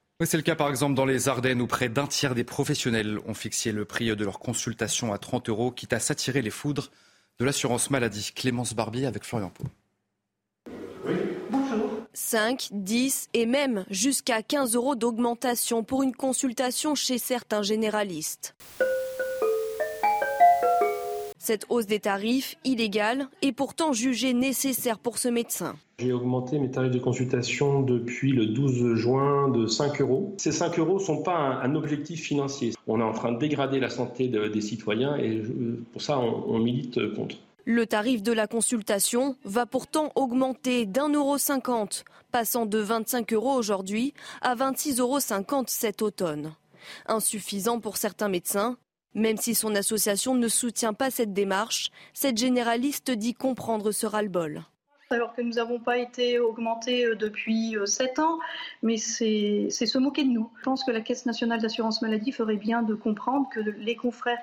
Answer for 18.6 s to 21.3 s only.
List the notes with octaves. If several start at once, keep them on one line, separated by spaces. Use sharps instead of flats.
C5
C5
A4
D#5
G#5
C#5
F5
B4
G#4